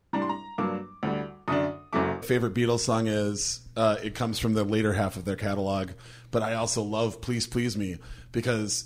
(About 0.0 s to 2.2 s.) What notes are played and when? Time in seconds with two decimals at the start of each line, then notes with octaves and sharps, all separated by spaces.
0.13 A2 G3 D4 A#5
0.22 C6
0.29 A#5
0.58 G2 F#3 A#3 D4 D6
1.03 D2 D3 G3
1.48 F#2 D3 A3 D4 D#6
1.93 F#1 F#2 F#3 A3 D6